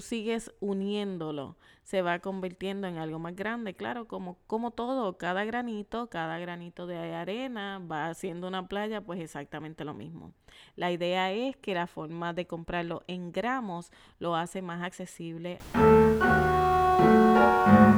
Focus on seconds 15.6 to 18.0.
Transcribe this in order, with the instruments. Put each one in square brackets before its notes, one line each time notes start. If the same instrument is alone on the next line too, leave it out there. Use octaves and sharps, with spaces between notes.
[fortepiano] D#2 A3 A4
[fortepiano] D#2 G4 F#6 [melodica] F#4
[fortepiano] F3 F#3 A3
A#4 D5 G#5
D2 G#2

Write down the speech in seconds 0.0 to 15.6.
sigues uniéndolo, se va convirtiendo en algo más grande. Claro, como, como todo, cada granito, cada granito de arena va haciendo una playa, pues exactamente lo mismo. La idea es que la forma de comprarlo en gramos lo hace más accesible